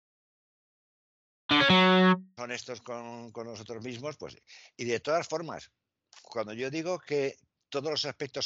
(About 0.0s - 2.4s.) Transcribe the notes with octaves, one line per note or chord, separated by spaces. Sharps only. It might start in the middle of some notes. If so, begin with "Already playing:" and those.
D3
C#4
F#3